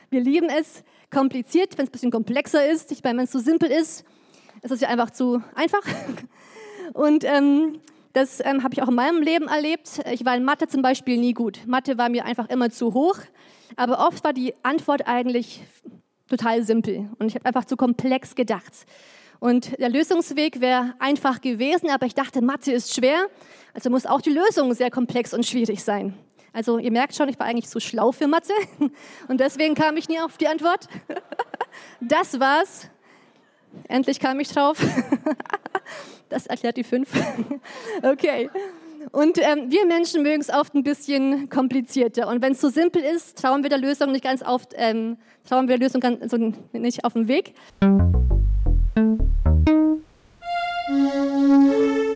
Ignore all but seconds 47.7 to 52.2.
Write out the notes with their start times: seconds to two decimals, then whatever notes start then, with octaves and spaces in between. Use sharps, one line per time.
47.82 G3
47.99 F2
48.14 B1
48.31 G1
48.66 E1
48.97 A3
49.20 D1
49.46 D#2
49.67 D#4
50.40 F5
50.87 C#4
51.31 C#4
51.63 A4